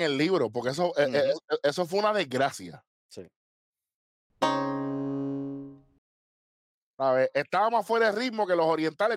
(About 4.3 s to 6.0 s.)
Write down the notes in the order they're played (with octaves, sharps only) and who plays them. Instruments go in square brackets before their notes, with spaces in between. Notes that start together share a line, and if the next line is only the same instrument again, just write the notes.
[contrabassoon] C#3 [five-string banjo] C4 D#4 C#5